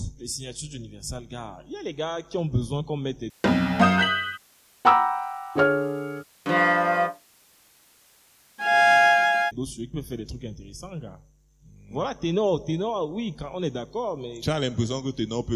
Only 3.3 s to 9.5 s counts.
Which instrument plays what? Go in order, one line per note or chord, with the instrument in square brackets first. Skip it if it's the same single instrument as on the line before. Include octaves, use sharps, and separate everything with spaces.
[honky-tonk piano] B1 F2
F#2 F5 D#6 G6 E7
F#6 G6 B6 F#7
[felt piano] F#5 G5 A#5 B5 D6 E6
D3 G#4 C#5 F6
[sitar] G2 F3
[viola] F5 G#5